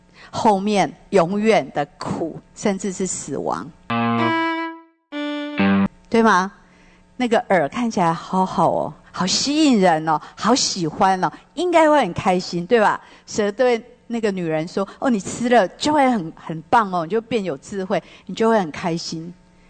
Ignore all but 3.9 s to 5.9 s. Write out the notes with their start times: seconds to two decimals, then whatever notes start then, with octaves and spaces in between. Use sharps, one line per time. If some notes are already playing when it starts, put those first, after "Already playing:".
Already playing: A#2
4.17 E4
5.12 D4
5.59 G2